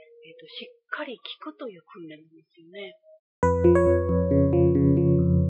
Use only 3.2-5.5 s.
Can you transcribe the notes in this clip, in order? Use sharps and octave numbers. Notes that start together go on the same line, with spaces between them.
F2 B4
F3
C#5
F2
F2
C#3
F3
C#3
F3
F2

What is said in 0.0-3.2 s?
えっと、しっかり聞くという訓練なんですよね。